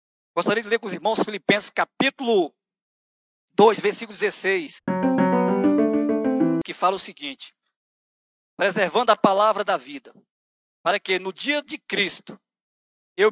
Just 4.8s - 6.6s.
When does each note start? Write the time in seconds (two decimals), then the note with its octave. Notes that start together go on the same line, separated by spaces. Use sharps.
4.88 F#3
5.03 C4
5.18 F#3
5.32 B3
5.48 G3
5.64 D4
5.78 A3
5.93 D4
6.09 A3
6.24 C4
6.40 E3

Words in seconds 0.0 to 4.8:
Gostaria de ler com os irmãos Filipenses capítulo 2, versículo 16,